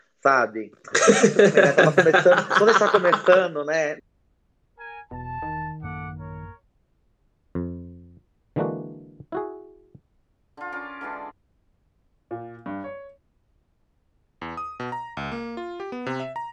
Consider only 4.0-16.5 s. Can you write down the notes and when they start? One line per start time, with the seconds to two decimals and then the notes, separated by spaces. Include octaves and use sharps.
4.78 A#4 G#5
5.11 E1 B2 A5
5.42 D#3
5.82 A1 F#2 A#3 A4 F#5 D6
6.18 A#4 C#5
7.55 F2
8.56 D3 E3 G#3 A#3 D4 F#4
9.32 E4 F#4 G#4
10.57 D3 F4
10.72 C#4 F4 A#4 D5
11.01 D3 E3 G#3 D4
12.31 A#2
12.66 G2
12.84 C#5
14.41 E2
14.57 D#6
14.80 B2
14.92 A#5
15.17 C#2
15.32 A#3
15.57 F4
15.80 G4
15.92 B3
16.06 C3
16.20 E5
16.36 A#5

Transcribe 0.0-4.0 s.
sabe? quando está começando, né?